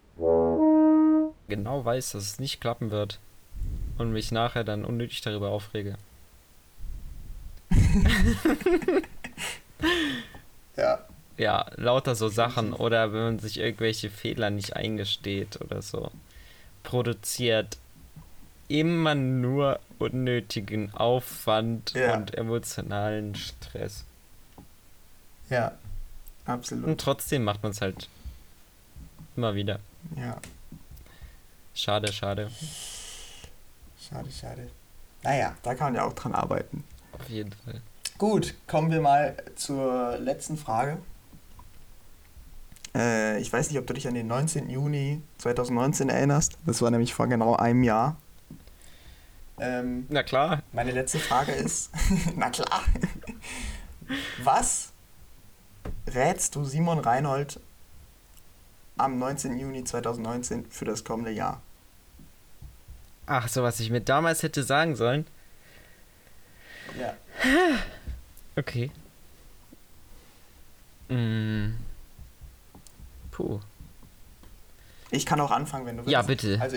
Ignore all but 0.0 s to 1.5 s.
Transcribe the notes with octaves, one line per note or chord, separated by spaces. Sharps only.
E2
D#4